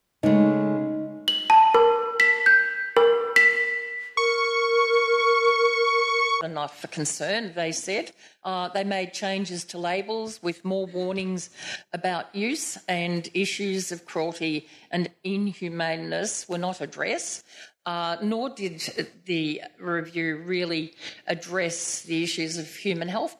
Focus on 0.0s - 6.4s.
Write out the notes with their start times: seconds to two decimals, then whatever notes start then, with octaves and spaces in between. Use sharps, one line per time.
0.23 C#3 G#3 A3 D#4 D#5
1.28 F#7
1.50 A5
1.74 A#4
2.20 B6
2.46 G6
2.97 A#4
3.36 B6
4.17 A#4 C#6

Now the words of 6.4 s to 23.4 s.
enough for concern, they said. Uh, they made changes to labels with more warnings about use, and issues of cruelty and inhumaneness were not addressed. Uh, nor did the review really address the issues of human health